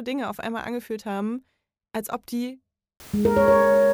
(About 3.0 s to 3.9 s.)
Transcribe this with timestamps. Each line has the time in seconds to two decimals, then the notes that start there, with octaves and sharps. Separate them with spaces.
3.14 G#3
3.25 A#4
3.37 C#5
3.48 C#5